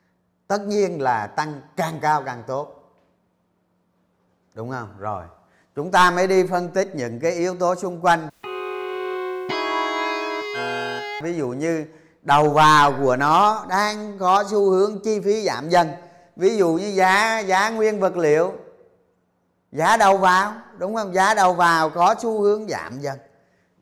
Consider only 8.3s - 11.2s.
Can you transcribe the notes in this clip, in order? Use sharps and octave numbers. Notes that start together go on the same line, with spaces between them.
F#4 G#4 C5
D#4 E4 G#4 F#5 B5 C#6
B2 F5 G6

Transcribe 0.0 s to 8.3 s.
Tất nhiên là tăng càng cao càng tốt. Đúng không? Rồi, chúng ta mới đi phân tích những cái yếu tố xung quanh.